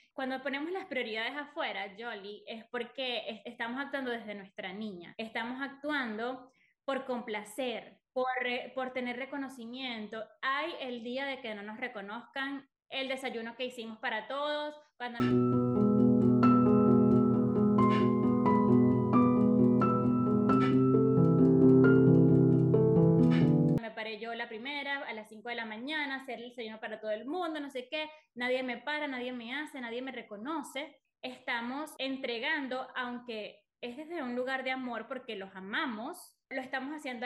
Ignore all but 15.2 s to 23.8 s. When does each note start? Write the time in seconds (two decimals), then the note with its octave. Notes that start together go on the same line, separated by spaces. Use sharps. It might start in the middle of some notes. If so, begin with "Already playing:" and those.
Already playing: B2 E6
15.31 B2
15.52 B3
15.75 G#3
15.98 B2
16.21 B2
16.42 B3 E6
16.66 G#3
16.88 B2
17.11 B2
17.34 B3
17.55 G#3
17.78 B2 C6
18.00 B2
18.23 B3
18.46 G#3 B5
18.68 B2
18.91 B2
19.13 B3 D6
19.36 G#3
19.59 B2
19.81 B2 E6
20.04 B3
20.26 G#3
20.49 C3 E6
20.71 C3
20.94 A3
21.17 E3
21.38 C3
21.61 C3
21.84 A3 F6
22.07 E3
22.29 C3
22.51 C3
22.74 A3
22.96 E3
23.19 B3
23.41 D3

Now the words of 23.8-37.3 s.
me paré yo la primera, a las 5 de la mañana, hacer el desayuno para todo el mundo, no sé qué, nadie me para, nadie me hace, nadie me reconoce. Estamos entregando, aunque es desde un lugar de amor porque los amamos, lo estamos haciendo